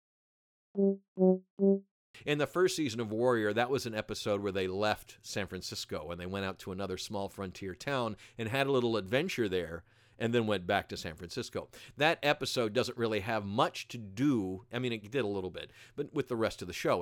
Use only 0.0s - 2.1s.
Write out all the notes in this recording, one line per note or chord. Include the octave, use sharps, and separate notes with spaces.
G3
F#3
G3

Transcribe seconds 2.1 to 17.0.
In the first season of Warrior, that was an episode where they left San Francisco and they went out to another small frontier town and had a little adventure there and then went back to San Francisco. That episode doesn't really have much to do, I mean, it did a little bit, but with the rest of the show.